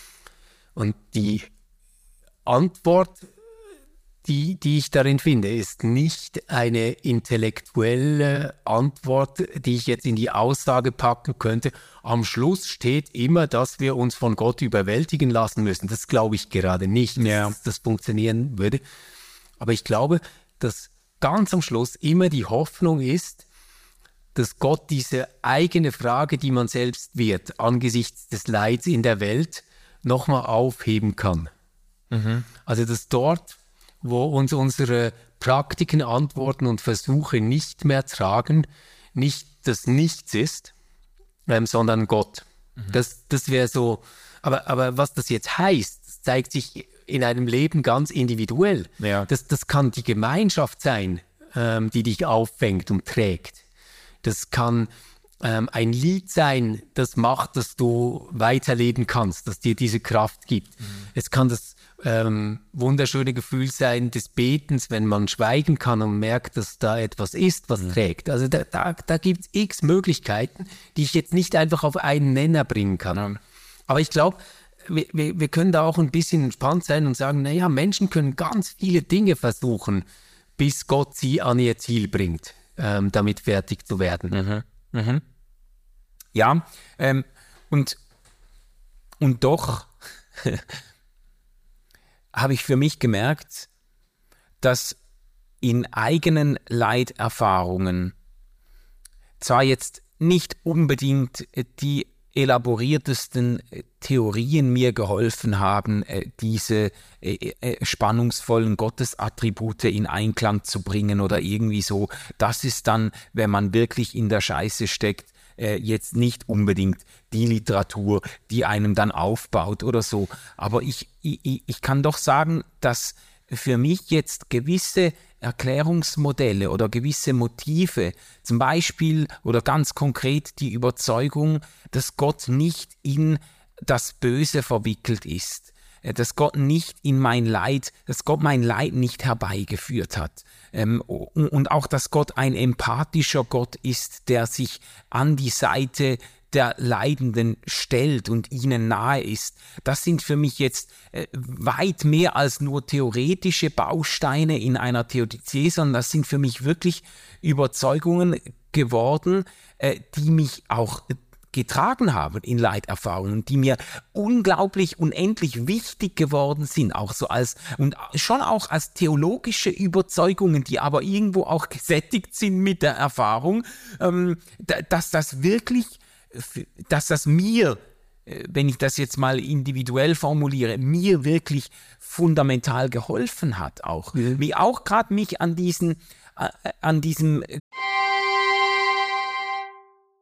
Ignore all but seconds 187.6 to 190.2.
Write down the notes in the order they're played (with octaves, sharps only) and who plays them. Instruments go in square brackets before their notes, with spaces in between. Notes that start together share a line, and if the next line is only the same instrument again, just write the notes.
[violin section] G4 G5 C6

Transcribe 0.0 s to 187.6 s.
Und die Antwort, die, die ich darin finde, ist nicht eine intellektuelle Antwort, die ich jetzt in die Aussage packen könnte. Am Schluss steht immer, dass wir uns von Gott überwältigen lassen müssen. Das glaube ich gerade nicht, ja. dass das funktionieren würde. Aber ich glaube, dass ganz am Schluss immer die Hoffnung ist, dass Gott diese eigene Frage, die man selbst wird, angesichts des Leids in der Welt, nochmal aufheben kann. Mhm. Also dass dort wo uns unsere Praktiken, Antworten und Versuche nicht mehr tragen, nicht das Nichts ist, ähm, sondern Gott. Mhm. Das, das wäre so, aber, aber was das jetzt heißt, das zeigt sich in einem Leben ganz individuell. Ja. Das, das kann die Gemeinschaft sein, ähm, die dich auffängt und trägt. Das kann ähm, ein Lied sein, das macht, dass du weiterleben kannst, dass dir diese Kraft gibt. Mhm. Es kann das ähm, wunderschöne Gefühl sein des Betens, wenn man schweigen kann und merkt, dass da etwas ist, was mhm. trägt. Also da, da, da gibt es x Möglichkeiten, die ich jetzt nicht einfach auf einen Nenner bringen kann. Mhm. Aber ich glaube, wir, wir, wir können da auch ein bisschen entspannt sein und sagen, naja, Menschen können ganz viele Dinge versuchen, bis Gott sie an ihr Ziel bringt, ähm, damit fertig zu werden. Mhm. Mhm. Ja, ähm, und, und doch habe ich für mich gemerkt, dass in eigenen Leiterfahrungen zwar jetzt nicht unbedingt die elaboriertesten Theorien mir geholfen haben, äh, diese äh, äh, spannungsvollen Gottesattribute in Einklang zu bringen oder irgendwie so. Das ist dann, wenn man wirklich in der Scheiße steckt, äh, jetzt nicht unbedingt die Literatur, die einem dann aufbaut oder so. Aber ich, ich, ich kann doch sagen, dass für mich jetzt gewisse Erklärungsmodelle oder gewisse Motive, zum Beispiel oder ganz konkret die Überzeugung, dass Gott nicht in das Böse verwickelt ist, dass Gott nicht in mein Leid, dass Gott mein Leid nicht herbeigeführt hat. Ähm, und auch, dass Gott ein empathischer Gott ist, der sich an die Seite der Leidenden stellt und ihnen nahe ist. Das sind für mich jetzt äh, weit mehr als nur theoretische Bausteine in einer Theodizee, sondern das sind für mich wirklich Überzeugungen geworden, äh, die mich auch getragen haben in Leiterfahrungen, die mir unglaublich unendlich wichtig geworden sind, auch so als und schon auch als theologische Überzeugungen, die aber irgendwo auch gesättigt sind mit der Erfahrung, ähm, dass das wirklich, dass das mir äh, wenn ich das jetzt mal individuell formuliere, mir wirklich fundamental geholfen hat auch. Wie auch gerade mich an diesen an diesem